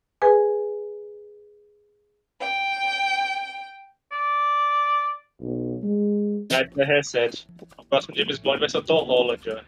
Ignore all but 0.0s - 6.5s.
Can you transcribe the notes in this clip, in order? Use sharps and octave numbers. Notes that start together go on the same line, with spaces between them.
G#4 B4 G#5
G5
D5
B1
G#3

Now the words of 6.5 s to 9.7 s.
Night Reset. O próximo James Bond vai ser o Tom Holland, ó.